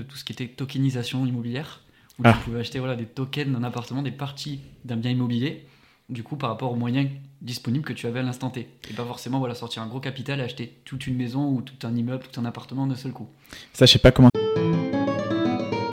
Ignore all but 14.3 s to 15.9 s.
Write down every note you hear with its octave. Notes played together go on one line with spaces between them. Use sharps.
A4
E3
C4
C#4
C#5
D5
E4
B3
C#5
A#4